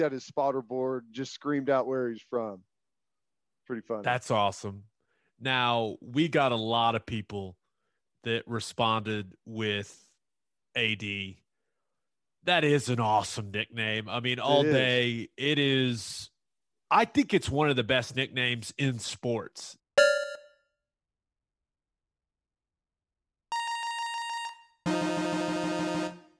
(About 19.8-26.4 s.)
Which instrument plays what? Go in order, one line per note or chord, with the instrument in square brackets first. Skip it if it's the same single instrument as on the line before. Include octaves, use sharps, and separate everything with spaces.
[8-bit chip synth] C#5 D5 F6
A#5
F3 D#4